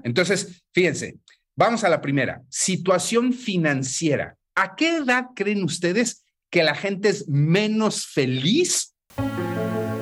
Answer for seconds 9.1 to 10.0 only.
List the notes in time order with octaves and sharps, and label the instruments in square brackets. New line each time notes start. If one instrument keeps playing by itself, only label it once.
[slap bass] A2 [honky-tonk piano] C#4
[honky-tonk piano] F3
A3
A3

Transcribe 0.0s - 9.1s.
Entonces, fíjense, vamos a la primera, situación financiera. ¿A qué edad creen ustedes que la gente es menos feliz